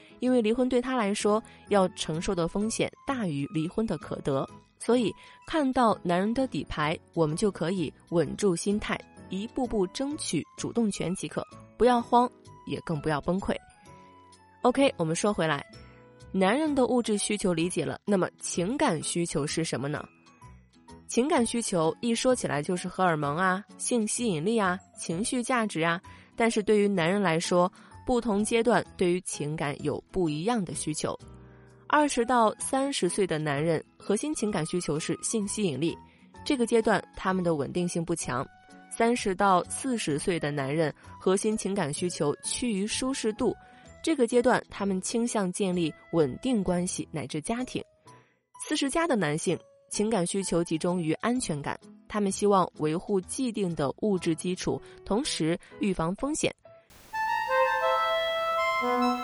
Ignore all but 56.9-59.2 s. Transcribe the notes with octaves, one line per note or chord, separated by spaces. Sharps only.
A5
A#5
C5
A5
E5
C6
B3
E6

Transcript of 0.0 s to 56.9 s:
因为离婚对他来说要承受的风险大于离婚的可得。所以，看到男人的底牌，我们就可以稳住心态，一步步争取主动权即可，不要慌，也更不要崩溃。OK，我们说回来，男人的物质需求理解了，那么情感需求是什么呢？情感需求一说起来就是荷尔蒙啊、性吸引力啊、情绪价值啊，但是对于男人来说，不同阶段对于情感有不一样的需求。二十到三十岁的男人核心情感需求是性吸引力，这个阶段他们的稳定性不强。三十到四十岁的男人核心情感需求趋于舒适度，这个阶段他们倾向建立稳定关系乃至家庭。四十加的男性情感需求集中于安全感，他们希望维护既定的物质基础，同时预防风险。